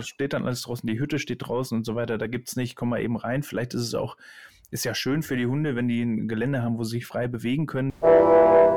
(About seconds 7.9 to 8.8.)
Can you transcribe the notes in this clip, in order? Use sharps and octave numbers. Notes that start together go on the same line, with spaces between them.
G2 A#2 E3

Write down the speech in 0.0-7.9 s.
steht dann alles draußen, die Hütte steht draußen und so weiter. Da gibt's nicht, komm mal eben rein. Vielleicht ist es auch, ist ja schön für die Hunde, wenn die ein Gelände haben, wo sie sich frei bewegen können.